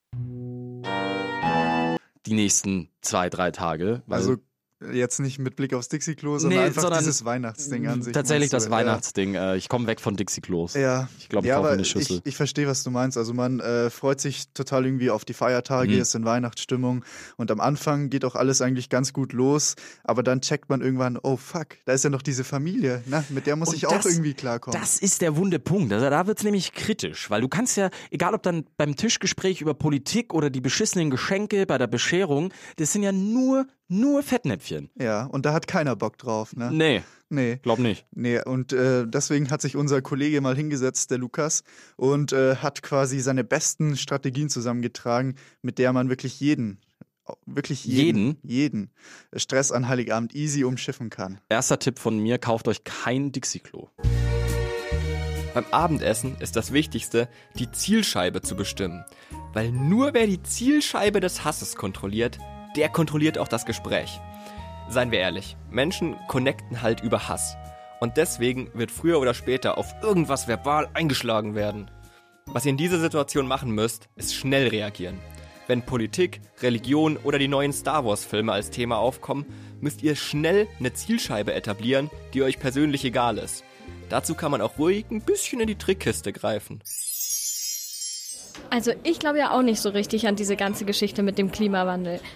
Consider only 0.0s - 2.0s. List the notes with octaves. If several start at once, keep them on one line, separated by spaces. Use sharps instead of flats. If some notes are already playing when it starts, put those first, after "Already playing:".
B2
G2 A#4
E2 E3 A3 B3 G#5 A5 B5